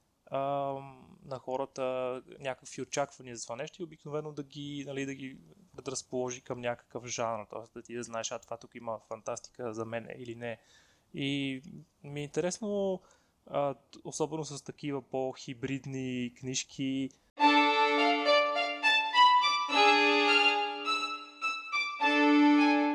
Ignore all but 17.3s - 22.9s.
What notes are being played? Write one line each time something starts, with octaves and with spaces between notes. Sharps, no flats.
D4 A4 A5
F5
D5
F5
A5
B5
D6
D4 G#4 E6
F6
E6
E6
D6
D4 A4 A5
G#5